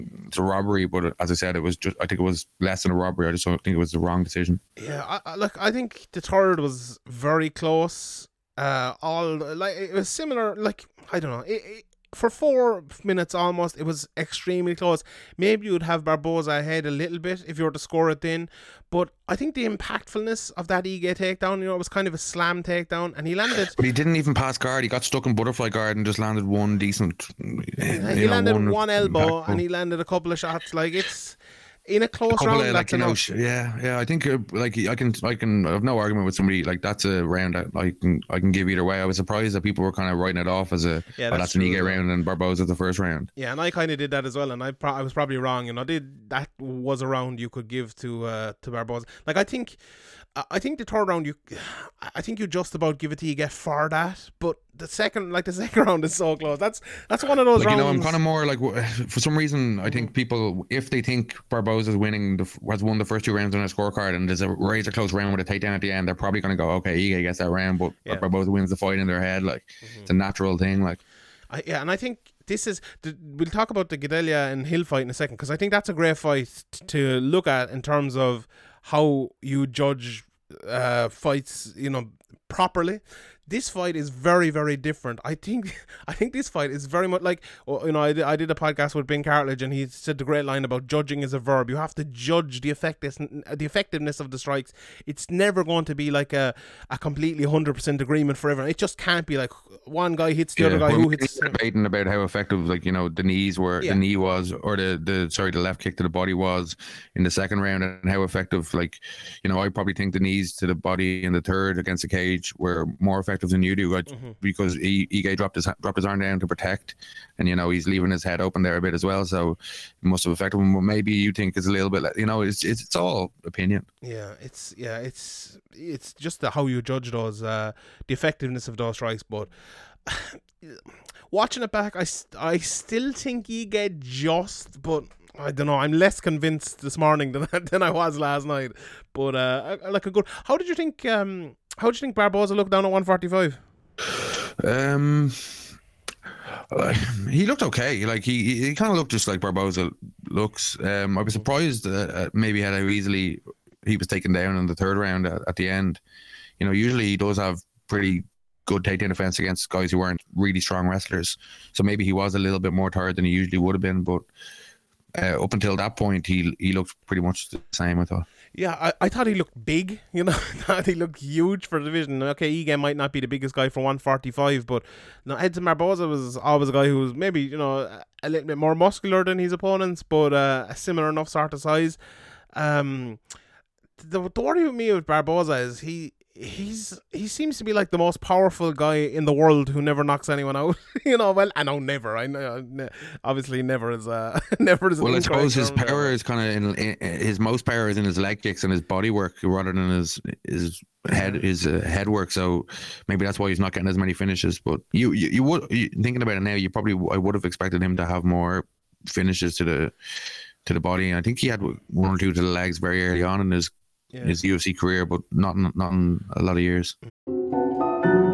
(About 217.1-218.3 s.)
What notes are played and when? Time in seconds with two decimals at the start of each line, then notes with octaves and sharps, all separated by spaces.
217.27 C4 F#4
217.52 C#4 F#4 B4 F#5 A5
217.79 F4 E5 A5 D#6
218.03 E1 F#3 F#4 A#5 F#6 A6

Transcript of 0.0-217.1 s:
it's a robbery, but as I said, it was just. I think it was less than a robbery. I just don't think it was the wrong decision. Yeah, I, I, look, I think the third was very close. Uh, all like it was similar. Like I don't know, it, it, for four minutes almost, it was extremely close. Maybe you'd have Barboza ahead a little bit if you were to score it then, but I think the impactfulness of that Ige takedown, you know, it was kind of a slam takedown, and he landed. But he didn't even pass guard. He got stuck in butterfly guard and just landed one decent. he landed one, elbow and he landed a couple of shots. Like it's in a close couple round. of, that's like you know, yeah, yeah. I think uh, like I can, I can, I have no argument with somebody like that's a round that I can, I can give either way. I was surprised that people were kind of writing it off as a, Yeah, oh, that's that's an true Ige as well. round and Barboza the first round. Yeah, and I kind of did that as well, and I pro- I was probably wrong. You know, did that was a round you could give to uh, to Barboza. Like I think, I- I think the third round you, I think you just about give it to Ige for that, but the second like the second round is so close. That's that's one of those Like, you rounds. know, I'm kind of more like for some reason I think mm-hmm. people if they think Barboza's winning the has won the first two rounds on a scorecard and there's a razor close round with a takedown at the end, they're probably going to go, okay, Ige gets that round, but Yeah. Barboza wins the fight in their head. Like mm-hmm. it's a natural thing. Like I, yeah, and I think this is. The, we'll talk about the Gadelha and Hill fight in a second because I think that's a great fight t- to look at in terms of how you judge uh, fights. You know properly. This fight is very, very different. I think. I think this fight is very much like you know. I did, I did a podcast with Ben Cartledge, and he said the great line about judging is a verb. You have to judge the effectiveness, the effectiveness of the strikes. It's never going to be like a, a completely hundred percent agreement for everyone. It just can't be like one guy hits the other guy who hits. debating about how effective, like you know, the knees were, Yeah. the knee was, or the the sorry, the left kick to the body was in the second round, and how effective, like you know, I probably think the knees to the body in the third against the cage were more effective than you do, I, Mm-hmm. because E- Ige dropped his dropped his arm down to protect, and you know he's leaving his head open there a bit as well, so it must have affected him. But maybe you think it's a little bit, like, you know, it's it's, it's all opinion. Yeah, it's yeah, it's it's just the, how you judge those uh, the effectiveness of those strikes. But watching it back, I, I still think Ige just, but I don't know. I'm less convinced this morning than than I was last night. But uh, like a good. How did you think? Um, how do you think Barboza looked down at 145? Um, he looked okay. Like he, he, kind of looked just like Barboza looks. Um, I was surprised uh, maybe how easily he was taken down in the third round at, at the end. You know, usually he does have pretty good takedown defense against guys who weren't really strong wrestlers. So maybe he was a little bit more tired than he usually would have been. But uh, up until that point, he he looked pretty much the same. I thought. Yeah, I, I thought he looked big. You know, I thought he looked huge for the division. Okay, Egan might not be the biggest guy for 145, but no, Edson Barboza was always a guy who was maybe you know a- little bit more muscular than his opponents, but uh, a similar enough sort of size. Um, the, the worry with me with Barboza is he he's he seems to be like the most powerful guy in the world who never knocks anyone out. you know, well, I know never. I know obviously never is uh never is. Well, I suppose his power is kind of in, in his most power is in his leg kicks and his body work rather than his his head his uh, head work. So maybe that's why he's not getting as many finishes. But you you, you would you, thinking about it now, you probably I would have expected him to have more finishes to the to the body. I think he had one or two to the legs very early on in his Yeah. his UFC career, but not in, not in a lot of years.